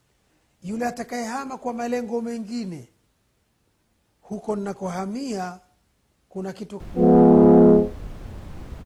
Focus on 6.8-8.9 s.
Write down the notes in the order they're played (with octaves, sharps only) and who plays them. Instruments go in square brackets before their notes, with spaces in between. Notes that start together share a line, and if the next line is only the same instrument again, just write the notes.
[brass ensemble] F3 G#3 B3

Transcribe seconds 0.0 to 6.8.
Yule atakayehama kwa malengo mengine huko nnakohamia kuna kitu